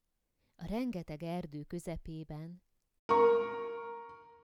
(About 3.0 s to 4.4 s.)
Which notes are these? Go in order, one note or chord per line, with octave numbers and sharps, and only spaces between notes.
A#4 C#6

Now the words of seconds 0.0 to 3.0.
A rengeteg erdő közepében